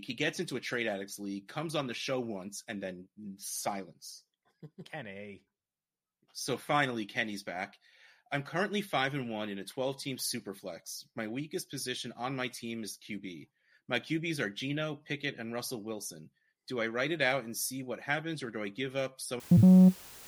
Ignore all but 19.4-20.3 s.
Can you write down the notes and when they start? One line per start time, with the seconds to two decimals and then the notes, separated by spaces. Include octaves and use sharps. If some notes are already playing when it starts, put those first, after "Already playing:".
19.51 F3
19.57 A2
19.63 F#3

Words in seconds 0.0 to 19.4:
He gets into a trade addicts league, comes on the show once, and then silence. Kenny, So finally, Kenny's back. I'm currently five and one in a 12 team superflex. My weakest position on my team is QB. My QBs are Geno, Pickett, and Russell Wilson. Do I write it out and see what happens, or do I give up some